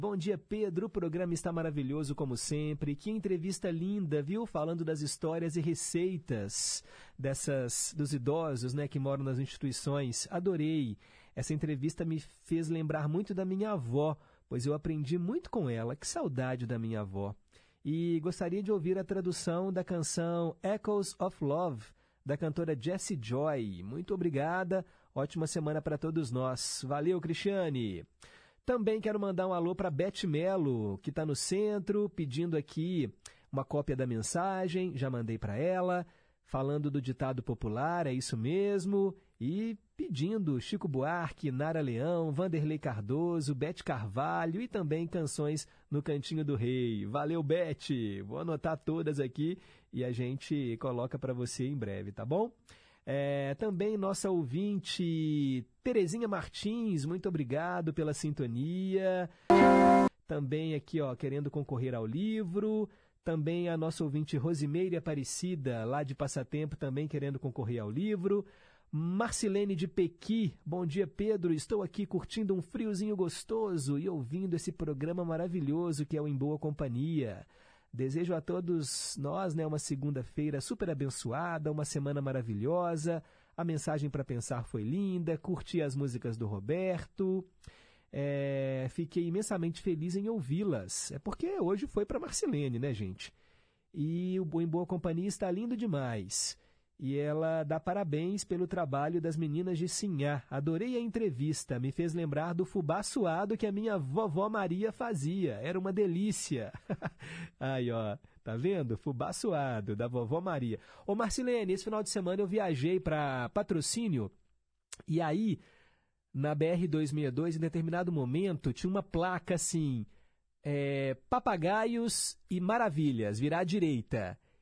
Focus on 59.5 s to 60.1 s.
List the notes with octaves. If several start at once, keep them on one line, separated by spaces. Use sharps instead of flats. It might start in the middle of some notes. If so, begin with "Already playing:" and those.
Already playing: G3 F4
C4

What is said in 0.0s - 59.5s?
Bom dia, Pedro. O programa está maravilhoso, como sempre. Que entrevista linda, viu? Falando das histórias e receitas dessas dos idosos né, que moram nas instituições. Adorei. Essa entrevista me fez lembrar muito da minha avó pois eu aprendi muito com ela. Que saudade da minha avó. E gostaria de ouvir a tradução da canção Echoes of Love, da cantora Jessie Joy. Muito obrigada. Ótima semana para todos nós. Valeu, Cristiane. Também quero mandar um alô para Beth Melo, que está no centro, pedindo aqui uma cópia da mensagem. Já mandei para ela falando do ditado popular, é isso mesmo, e pedindo Chico Buarque, Nara Leão, Vanderlei Cardoso, Bete Carvalho e também canções no Cantinho do Rei. Valeu, Bete! Vou anotar todas aqui e a gente coloca para você em breve, tá bom? É, também nossa ouvinte Terezinha Martins, muito obrigado pela sintonia.